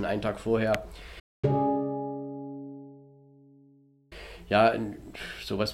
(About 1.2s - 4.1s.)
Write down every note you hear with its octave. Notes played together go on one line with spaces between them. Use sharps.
C#3 G#4 D5